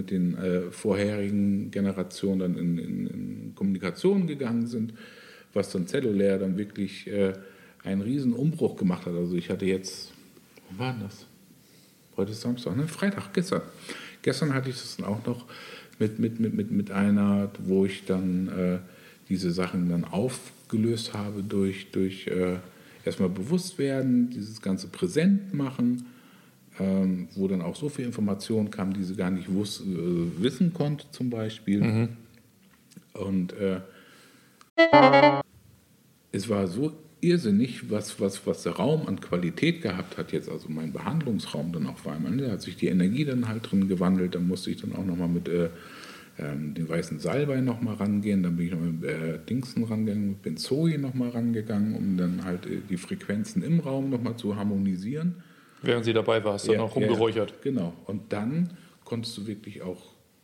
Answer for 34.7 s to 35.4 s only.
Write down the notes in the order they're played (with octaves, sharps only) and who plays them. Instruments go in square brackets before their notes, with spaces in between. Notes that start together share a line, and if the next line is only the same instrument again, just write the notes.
[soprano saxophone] E4
[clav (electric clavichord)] C#3 [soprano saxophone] D4
[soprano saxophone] C4
C#4
D4